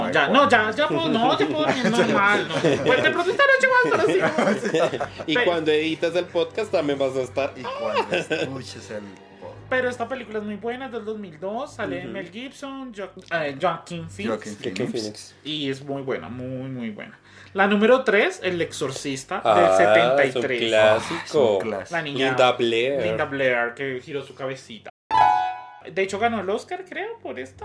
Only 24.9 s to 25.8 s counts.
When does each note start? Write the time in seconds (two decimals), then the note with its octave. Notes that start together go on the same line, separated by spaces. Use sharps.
25.11 A5
25.14 B5
25.17 G#5
25.21 F#5